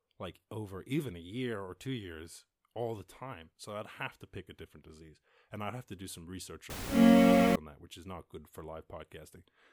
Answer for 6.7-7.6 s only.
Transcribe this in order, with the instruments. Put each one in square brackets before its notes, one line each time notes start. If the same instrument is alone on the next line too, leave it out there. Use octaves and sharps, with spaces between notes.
[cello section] F#3 A#3 C#4